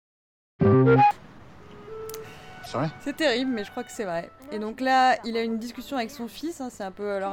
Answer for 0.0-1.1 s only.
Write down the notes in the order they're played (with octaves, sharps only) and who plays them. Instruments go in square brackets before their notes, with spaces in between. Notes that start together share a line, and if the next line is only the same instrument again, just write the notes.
[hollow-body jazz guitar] E2 G#2 [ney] G4
[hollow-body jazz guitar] C3
[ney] A#4
G#5